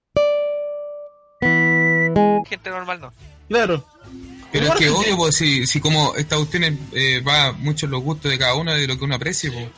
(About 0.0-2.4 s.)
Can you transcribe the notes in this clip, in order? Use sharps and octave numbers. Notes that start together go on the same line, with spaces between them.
D5
E3 B3 B6
G#3 G#5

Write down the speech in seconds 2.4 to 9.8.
gente normal no. Claro. Pero es que obvio, pues si, si como esta cuestión es, eh, va mucho en los gustos de cada uno de lo que uno aprecie, pues,